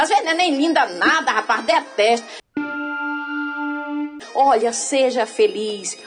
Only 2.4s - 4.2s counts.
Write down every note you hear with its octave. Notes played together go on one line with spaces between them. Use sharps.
D4 F6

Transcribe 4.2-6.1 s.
Olha, seja feliz.